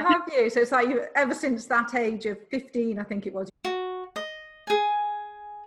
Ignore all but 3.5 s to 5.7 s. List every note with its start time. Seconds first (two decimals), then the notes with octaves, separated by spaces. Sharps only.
3.65 F#4
4.16 D#5
4.67 G#4 G#5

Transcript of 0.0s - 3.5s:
Oh, have you? So it's like you ever since that age of fifteen, I think it was.